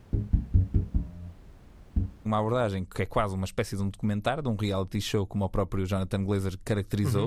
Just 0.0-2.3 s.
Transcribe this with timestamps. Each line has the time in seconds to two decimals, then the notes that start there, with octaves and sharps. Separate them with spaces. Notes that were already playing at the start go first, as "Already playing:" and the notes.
0.13 G#2
0.33 A#2
0.54 F#2
0.74 F#2
0.94 F2
1.96 F#2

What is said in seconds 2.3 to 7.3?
uma abordagem que é quase uma espécie de um documentário, de um reality show, como o próprio Jonathan Glazer caracterizou,